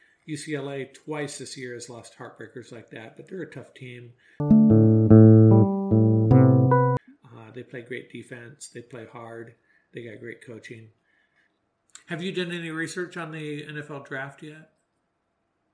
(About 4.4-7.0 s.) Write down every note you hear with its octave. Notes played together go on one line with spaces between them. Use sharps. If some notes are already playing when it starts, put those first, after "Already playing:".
Already playing: D3 D4
A3
A2
A2
G3
A2
C3 B3
B4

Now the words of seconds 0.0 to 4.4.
UCLA twice this year has lost heartbreakers like that, but they're a tough team.